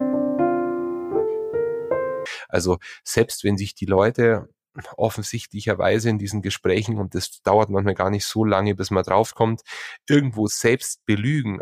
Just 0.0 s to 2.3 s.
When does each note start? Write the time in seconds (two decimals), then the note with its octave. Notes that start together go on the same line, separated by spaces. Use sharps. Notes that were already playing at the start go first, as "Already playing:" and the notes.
Already playing: C4 D4
0.13 D4
0.39 F4
1.11 G4
1.15 A4
1.53 A#4
1.91 C5